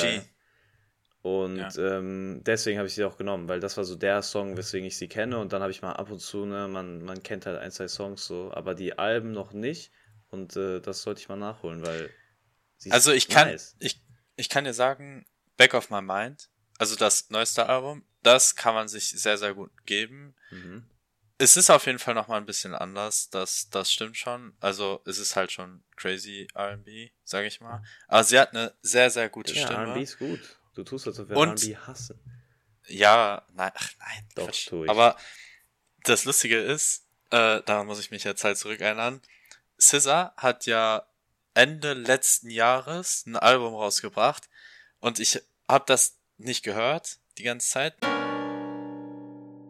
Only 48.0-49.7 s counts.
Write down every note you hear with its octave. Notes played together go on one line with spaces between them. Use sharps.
B2 G3 C#4 D4 A#4